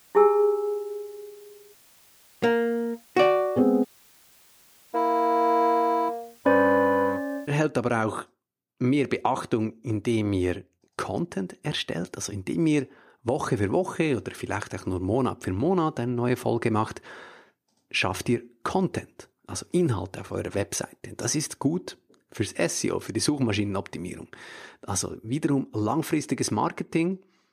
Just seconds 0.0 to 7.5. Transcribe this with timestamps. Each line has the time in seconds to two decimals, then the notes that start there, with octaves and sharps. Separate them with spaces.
0.15 E4 G4 G#4 G#5 E6
2.44 A#3
3.16 F#4 D5
3.56 G#3 B3 C4
4.94 A#3 E4
6.46 G2 C#4 B4 C5 D5